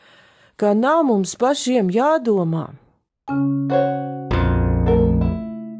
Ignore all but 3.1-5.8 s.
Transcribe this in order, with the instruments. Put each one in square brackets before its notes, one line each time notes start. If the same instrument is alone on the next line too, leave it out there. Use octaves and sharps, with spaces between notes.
[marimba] C#3 C#4 G#5
[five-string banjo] F#4 C5 C#5
[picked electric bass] A#1 F2 [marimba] F4 C6
[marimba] A3 [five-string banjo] A4 A#4
[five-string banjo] E4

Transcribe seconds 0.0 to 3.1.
ka nav mums pašiem jādomā,